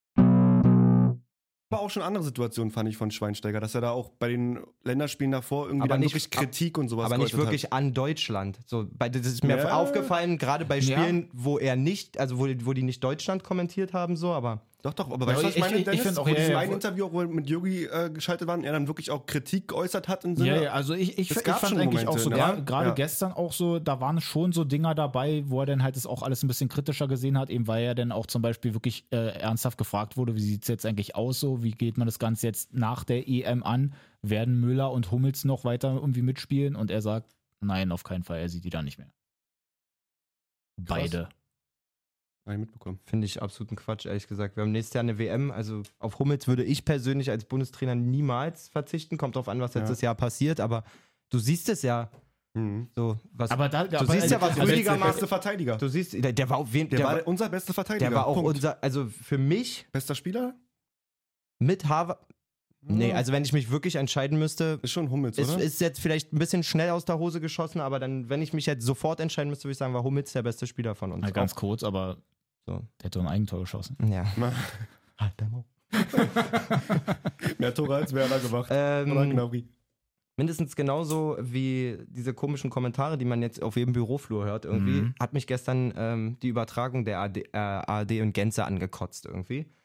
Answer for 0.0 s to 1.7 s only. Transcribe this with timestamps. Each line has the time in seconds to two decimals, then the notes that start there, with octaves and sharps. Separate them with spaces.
0.18 B2 F#3 B3
0.63 B2 F#3 B3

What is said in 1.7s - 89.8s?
aber auch schon andere Situationen, fand ich, von Schweinsteiger, dass er da auch bei den Länderspielen davor irgendwie Aber dann nicht- wirklich Kritik und sowas aber nicht wirklich an Deutschland. So, bei, das ist mir Ja. aufgefallen, gerade bei Ja. Spielen, wo er nicht, also wo, wo die nicht Deutschland kommentiert haben, so, aber Doch, doch, aber Ja, weißt du, was ich ich- meine, ich- ich Dennis? find auch, Wo ja, diesem ja, Interview, wo mit Yogi äh, geschaltet war und er dann wirklich auch Kritik geäußert hat im Ja, Sinne. ja, also ich, ich, Es ich fand schon eigentlich auch Momente, so, ne? gerade Ja. gestern auch so, da waren schon so Dinger dabei, wo er dann halt das auch alles ein bisschen kritischer gesehen hat, eben weil er dann auch zum Beispiel wirklich äh, ernsthaft gefragt wurde, wie sieht's jetzt eigentlich aus so, wie geht man das Ganze jetzt nach der EM an, werden Müller und Hummels noch weiter irgendwie mitspielen und er sagt, nein, auf keinen Fall, er sieht die da nicht mehr. Beide. Hab ich mitbekommen. Finde ich absoluten Quatsch, ehrlich gesagt. Wir haben nächstes Jahr eine WM. Also auf Hummels würde ich persönlich als Bundestrainer niemals verzichten. Kommt drauf an, was Ja. letztes Jahr passiert. Aber du siehst es ja. Mhm. So, was, Aber da, du siehst ja, was Der Rüdiger macht. beste Verteidiger. Du siehst, der, der war auf wen, Der, der, war unser bester Verteidiger. der war auch Punkt. unser, also für mich bester Spieler. mit Harvard. Nee, Ja. also wenn ich mich wirklich entscheiden müsste, ist schon Hummels, ist, oder? ist jetzt vielleicht ein bisschen schnell aus der Hose geschossen, aber dann, wenn ich mich jetzt sofort entscheiden müsste, würde ich sagen, war Hummels der beste Spieler von uns. Ja, ganz kurz, aber So. der hat doch ein Eigentor geschossen. Ja. Halt dein Maul. Mehr Tore als Werner gemacht. Oder Ähm, Gnabry. mindestens genauso wie diese komischen Kommentare, die man jetzt auf jedem Büroflur hört, irgendwie, Mhm. hat mich gestern ähm, die Übertragung der AD, äh, ARD und Gänze angekotzt irgendwie.